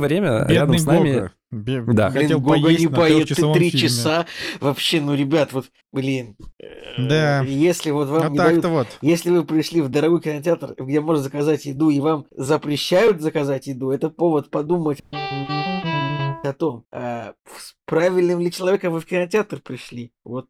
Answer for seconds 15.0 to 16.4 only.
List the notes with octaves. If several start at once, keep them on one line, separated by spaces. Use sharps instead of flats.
D3 G4
C#3
D3 G4
F#3
E3 E4
D3
C#3
D3
C#3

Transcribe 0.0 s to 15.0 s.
время Бедный рядом с нами... Гога. Бе- Да. Хотел блин, Гога поесть не поет, ты три фильме. часа. Вообще, ну, ребят, вот, блин. э, Да. Если вот вам Вот не дают вот. Если вы пришли в дорогой кинотеатр, где можно заказать еду, и вам запрещают заказать еду, это повод подумать